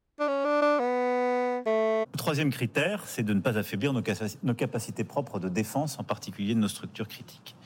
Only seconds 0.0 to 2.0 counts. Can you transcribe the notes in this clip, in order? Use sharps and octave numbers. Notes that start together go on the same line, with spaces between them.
D4
C#4
D4
D4
B3
A3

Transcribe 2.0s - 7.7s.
Le troisième critère, c'est de ne pas affaiblir nos capacités propres de défense, en particulier de nos structures critiques.